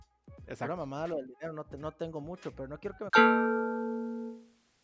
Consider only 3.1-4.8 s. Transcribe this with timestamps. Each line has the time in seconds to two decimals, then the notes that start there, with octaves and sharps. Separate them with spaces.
3.13 A#3 A4 B4 A5 F6 G6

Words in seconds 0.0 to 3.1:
Es una mamada lo del dinero, no, no tengo mucho, pero no quiero que me